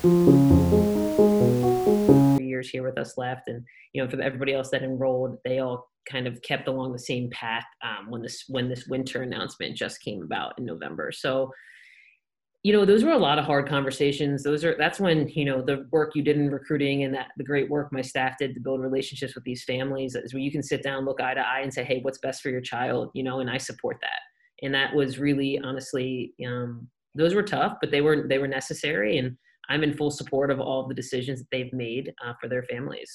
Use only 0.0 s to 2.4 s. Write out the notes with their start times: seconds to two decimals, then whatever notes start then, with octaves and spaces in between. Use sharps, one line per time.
0.04 F3
0.27 C#3
0.50 F2
0.72 G#3
0.95 D#4
1.18 G#3
1.40 B2
1.63 F#4
1.86 G#3
2.08 C#3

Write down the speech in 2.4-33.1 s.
years here with us left. And you know, for everybody else that enrolled, they all kind of kept along the same path um, when this when this winter announcement just came about in November. So you know those were a lot of hard conversations. Those are that's when you know the work you did in recruiting and that the great work my staff did to build relationships with these families is where you can sit down look eye to eye and say hey what's best for your child? You know and i support that. And that was really honestly um, those were tough but they were they were necessary. And i'm in full support of all the decisions that they've made uh, for their families.